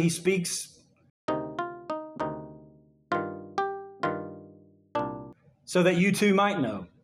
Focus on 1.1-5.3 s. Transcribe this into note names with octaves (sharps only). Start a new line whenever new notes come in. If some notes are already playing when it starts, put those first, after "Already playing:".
D2 C3 D#3 D#4
F4
D#4
D2 C3 D#3 D#4
G2 D#3 F4
G4
G2 D#3 F4
C2 A#2 D4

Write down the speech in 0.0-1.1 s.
He speaks